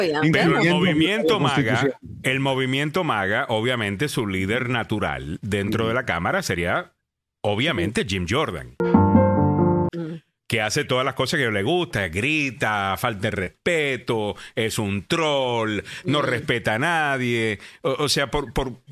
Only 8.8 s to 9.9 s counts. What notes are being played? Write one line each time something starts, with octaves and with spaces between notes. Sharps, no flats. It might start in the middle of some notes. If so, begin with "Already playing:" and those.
Already playing: F3 A#4
G2
G2 C5
D3
F3